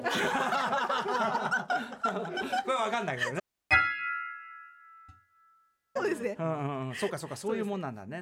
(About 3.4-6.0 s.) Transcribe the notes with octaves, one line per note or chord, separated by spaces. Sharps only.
E6 F6 G#6 B6 C7 D#7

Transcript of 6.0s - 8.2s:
そうですね。んうんうん。そうかそうかそういうもんなんだね。